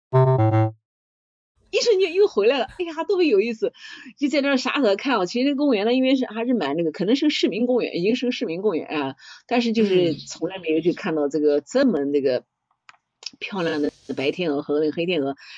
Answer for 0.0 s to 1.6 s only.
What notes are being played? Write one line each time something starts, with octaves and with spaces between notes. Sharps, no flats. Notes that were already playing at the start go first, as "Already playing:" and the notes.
C3
C3
A2
A2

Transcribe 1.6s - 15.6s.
一瞬间又回来了，哎呀，特别有意思，就在那儿傻傻的看啊。其实那个公园呢，因为是还是蛮那个，可能是个市民公园，已经是个市民公园啊。但是就是从来没有去看到这个这么那个漂亮的白天鹅和那个黑天鹅，